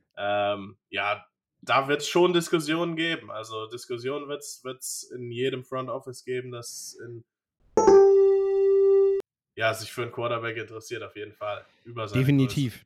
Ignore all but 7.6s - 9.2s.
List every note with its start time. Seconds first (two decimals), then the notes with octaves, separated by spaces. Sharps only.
7.77 A4
7.87 G4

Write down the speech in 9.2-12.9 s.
ja, sich für einen Quarterback interessiert, auf jeden Fall. definitiv, Größe.